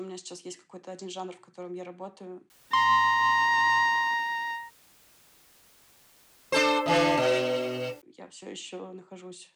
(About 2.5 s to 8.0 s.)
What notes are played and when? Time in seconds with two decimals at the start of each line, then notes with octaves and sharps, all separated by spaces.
2.73 A#5 C6
6.52 D4 A4 C5
6.86 D3 E3 D4
7.17 B2